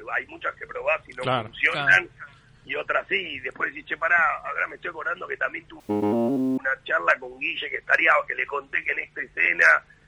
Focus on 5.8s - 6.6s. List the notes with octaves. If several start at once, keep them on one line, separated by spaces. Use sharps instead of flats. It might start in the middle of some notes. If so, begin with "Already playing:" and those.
G#2
G#2
A#2
C#3
C3